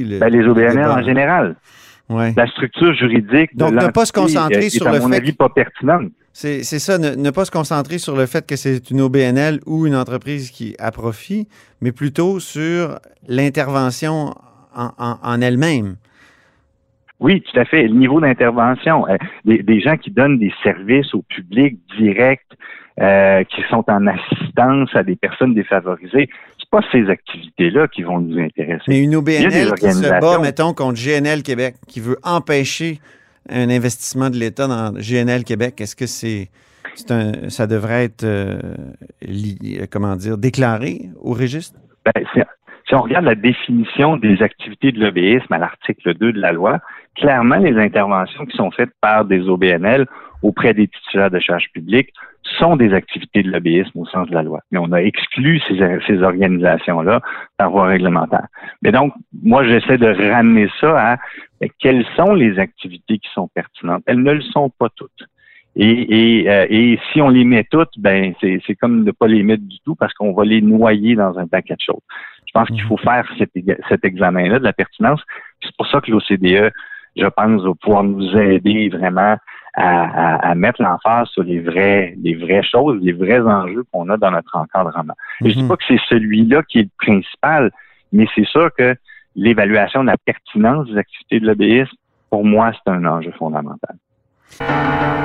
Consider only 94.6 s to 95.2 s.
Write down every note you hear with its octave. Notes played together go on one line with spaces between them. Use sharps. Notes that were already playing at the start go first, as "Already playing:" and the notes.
Already playing: F#1
E2 D3
F#1
D3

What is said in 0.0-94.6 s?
Le, ben, les OBNL en général. La structure juridique Donc, ne pas se concentrer est, sur à le mon fait avis, pas pertinente. C'est ça, ne, pas se concentrer sur le fait que c'est une OBNL ou une entreprise qui a profit, mais plutôt sur l'intervention en, elle-même. Oui, tout à fait. Le niveau d'intervention, euh, des, gens qui donnent des services au public direct, euh, qui sont en assistance à des personnes défavorisées, pas ces activités-là qui vont nous intéresser. Mais une OBNL qui se bat, mettons, contre GNL Québec, qui veut empêcher un investissement de l'État dans GNL Québec, est-ce que c'est, ça devrait être, euh, comment dire, déclaré au registre? Ben, si on regarde la définition des activités de lobbyisme à l'article 2 de la loi, clairement, les interventions qui sont faites par des OBNL auprès des titulaires de charges publiques sont des activités de lobbyisme au sens de la loi. Mais on a exclu ces, ces organisations-là par voie réglementaire. Mais donc, moi, j'essaie de ramener ça à quelles sont les activités qui sont pertinentes? Elles ne le sont pas toutes. Et, et, euh, et si on les met toutes, ben c'est comme ne pas les mettre du tout parce qu'on va les noyer dans un paquet de choses. Je pense qu'il faut faire cet examen-là de la pertinence. C'est pour ça que l'OCDE, je pense, va pouvoir nous aider vraiment à, mettre l'emphase sur les vraies, les vraies choses, les vrais enjeux qu'on a dans notre encadrement. Je ne dis mhm. pas que c'est celui-là qui est le principal, mais c'est sûr que l'évaluation de la pertinence des activités de l'obéisme, pour moi, c'est un enjeu fondamental.